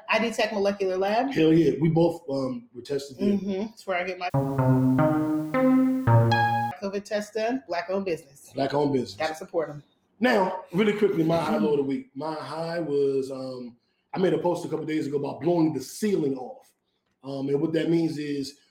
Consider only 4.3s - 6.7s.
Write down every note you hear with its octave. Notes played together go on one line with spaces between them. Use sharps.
C#3
C3
D#3
C4
A#2
G#5